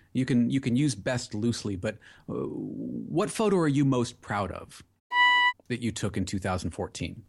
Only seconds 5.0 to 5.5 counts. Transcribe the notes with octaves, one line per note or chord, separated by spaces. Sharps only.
B5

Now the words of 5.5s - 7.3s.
that you took in 2014?